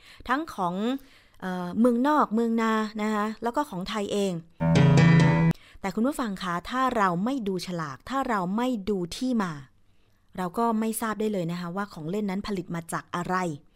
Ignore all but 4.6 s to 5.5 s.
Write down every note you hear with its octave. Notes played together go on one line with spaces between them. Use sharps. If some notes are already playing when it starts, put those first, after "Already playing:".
Already playing: E2
C#3
E3
E2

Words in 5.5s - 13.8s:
แต่คุณผู้ฟังคะถ้าเราไม่ดูฉลาก ถ้าเราไม่ดูที่มาเราก็ไม่ทราบได้เลยนะคะว่าของเล่นนั้นผลิตมาจากอะไร